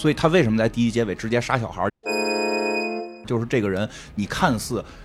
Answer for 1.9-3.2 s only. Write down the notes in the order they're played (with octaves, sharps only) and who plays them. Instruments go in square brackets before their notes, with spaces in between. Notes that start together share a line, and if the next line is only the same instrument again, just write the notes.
[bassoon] G#2 [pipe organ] A3 F4 [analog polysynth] D#7